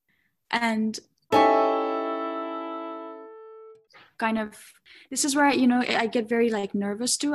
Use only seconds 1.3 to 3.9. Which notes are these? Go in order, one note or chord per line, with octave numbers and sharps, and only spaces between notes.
C#4 D#4 E4 G4 A4 E5 G#5 C#6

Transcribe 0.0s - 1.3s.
and